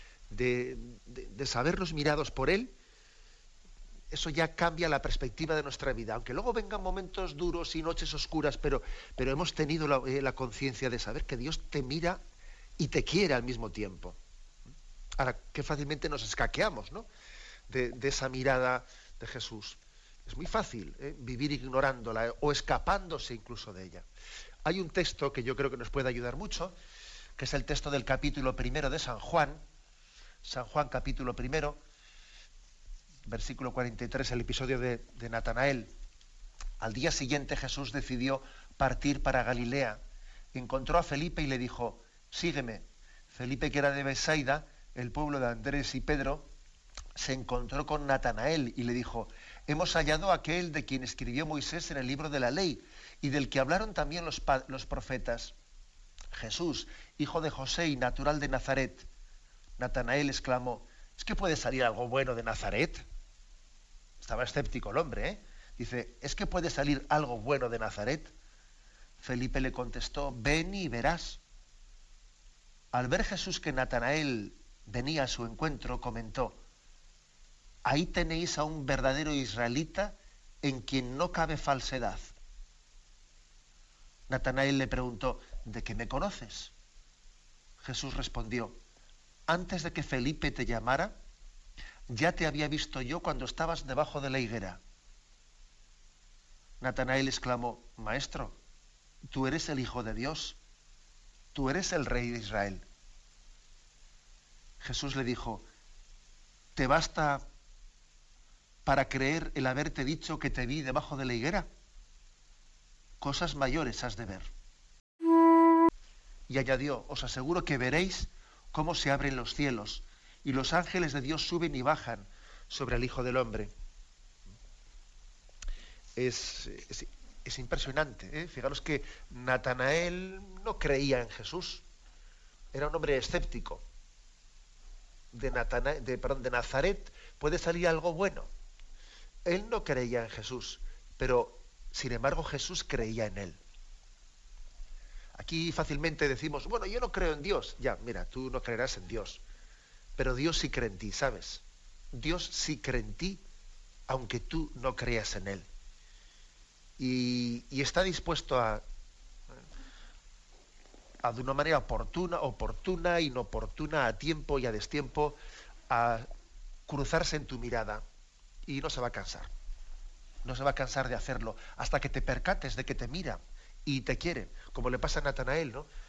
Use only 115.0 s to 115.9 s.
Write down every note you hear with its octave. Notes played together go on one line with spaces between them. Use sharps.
E4